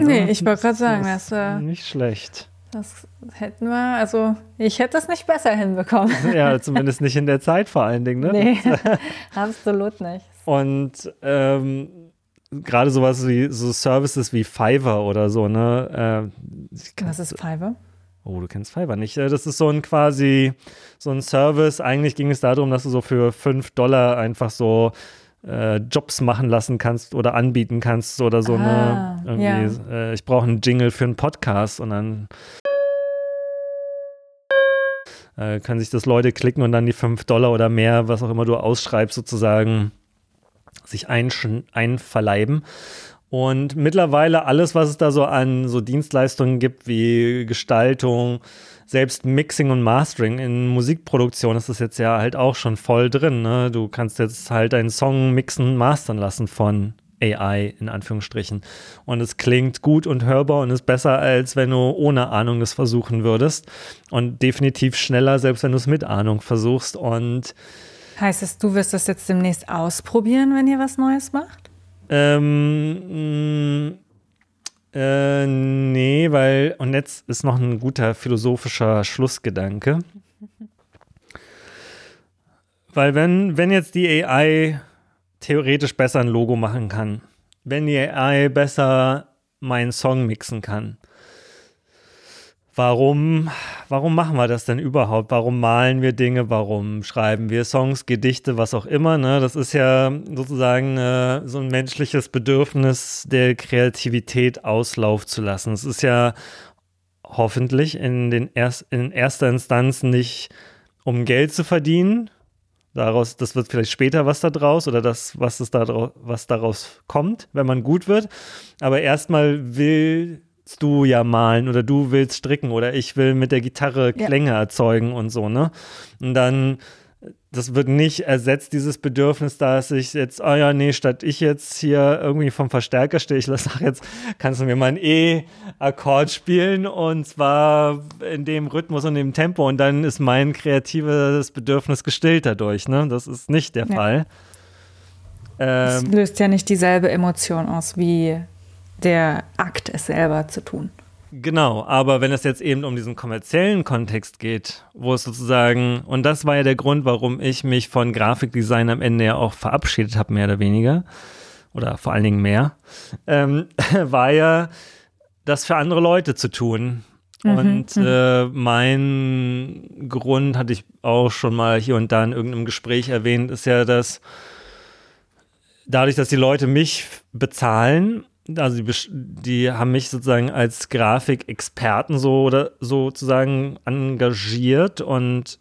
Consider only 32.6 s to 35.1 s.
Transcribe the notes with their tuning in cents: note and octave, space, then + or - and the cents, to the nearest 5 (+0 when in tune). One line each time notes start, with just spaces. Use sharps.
C#5 +30
C#5 -40